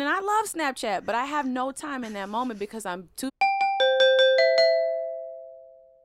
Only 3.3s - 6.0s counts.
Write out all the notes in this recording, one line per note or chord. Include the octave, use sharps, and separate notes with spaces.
G5
G5
C5
C5
C5
E5
E5